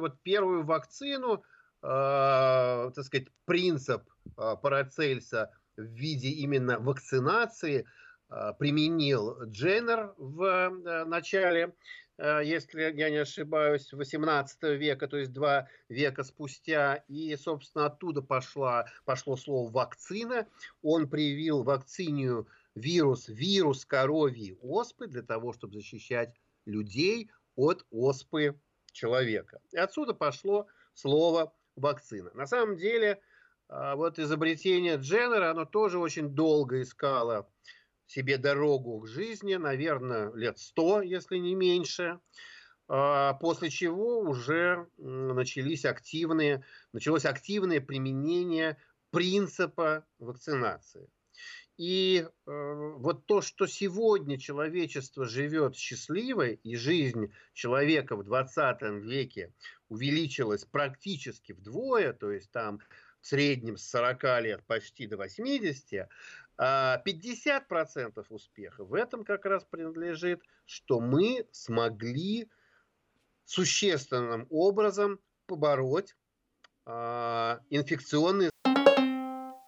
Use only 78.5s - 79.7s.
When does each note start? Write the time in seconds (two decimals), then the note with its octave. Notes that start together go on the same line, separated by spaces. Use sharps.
78.65 C4
78.76 C#4
78.86 C#5
78.97 C4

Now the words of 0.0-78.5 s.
вот первую вакцину, э, так сказать, принцип э, Парацельса в виде именно вакцинации применил Дженнер в начале если я не ошибаюсь, 18 века, то есть два века спустя. И, собственно, оттуда пошла, пошло слово «вакцина». Он привил вакцинию вирус, вирус коровьей оспы для того, чтобы защищать людей от оспы человека. И отсюда пошло слово вакцина. На самом деле, а, вот изобретение Дженнера, оно тоже очень долго искало себе дорогу к жизни, наверное, лет сто, если не меньше. А, после чего уже начались активные, началось активное применение принципа вакцинации. И э, вот то, что сегодня человечество живет счастливой, и жизнь человека в 20 веке увеличилась практически вдвое, то есть там в среднем с 40 лет почти до 80, а 50% успеха в этом как раз принадлежит, что мы смогли существенным образом побороть а, инфекционные